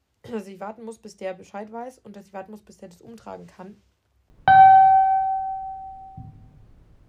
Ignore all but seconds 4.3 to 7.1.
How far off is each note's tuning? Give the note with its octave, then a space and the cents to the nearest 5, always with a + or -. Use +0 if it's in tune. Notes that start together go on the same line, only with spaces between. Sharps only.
G5 -35